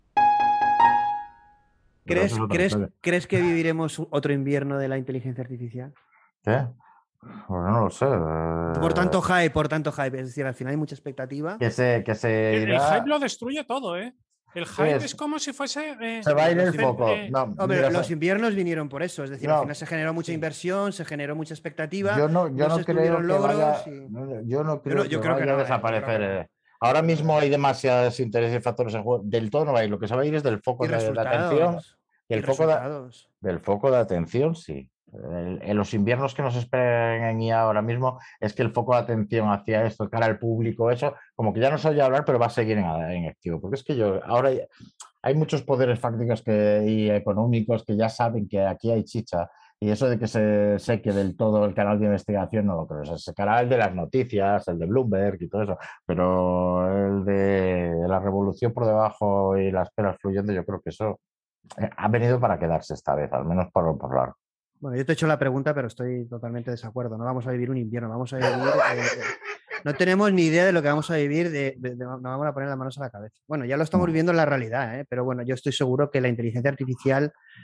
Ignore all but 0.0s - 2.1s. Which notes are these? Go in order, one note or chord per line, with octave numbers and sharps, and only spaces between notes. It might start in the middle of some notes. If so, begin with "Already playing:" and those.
G#5
G#5
G#5
A#5
G#5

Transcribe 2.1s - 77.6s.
¿crees, ¿crees, que viviremos otro invierno de la inteligencia artificial? ¿Qué? Pues no lo sé. Por tanto hype, por tanto hype. Es decir, al final hay mucha expectativa. Que se, que se el, hype lo destruye todo, ¿eh? El hype es, como si fuese. Eh, se va a ir el foco. Eh, los inviernos vinieron por eso. Es decir, al final se generó mucha inversión, se generó mucha expectativa. Yo no, yo no, creo que vaya, yo no creo que vaya a desaparecer. Ahora mismo hay demasiados intereses y factores en juego. Del todo no va a ir. Lo que se va a ir es del foco de, atención. el foco del foco de atención, sí en los inviernos que nos esperan en IA ahora mismo es que el foco de atención hacia esto, cara al público, eso, como que ya no se oye hablar, pero va a seguir en, activo. Porque es que yo, ahora hay muchos poderes fácticos que, y económicos que ya saben que aquí hay chicha. Y eso de que se seque del todo el canal de investigación no lo creo. O sea, canal de las noticias, el de Bloomberg y todo eso. Pero el de la revolución por debajo y las peras fluyendo, yo creo que eso eh, ha venido para quedarse esta vez, al menos por, por largo. Bueno, yo te he hecho la pregunta, pero estoy totalmente de desacuerdo. No vamos a vivir un invierno, vamos a vivir. Eh, no tenemos ni idea de lo que vamos a vivir, de, nos vamos a poner las manos a la cabeza. Bueno, ya lo estamos viviendo en la realidad, ¿eh? pero bueno, yo estoy seguro que la inteligencia artificial,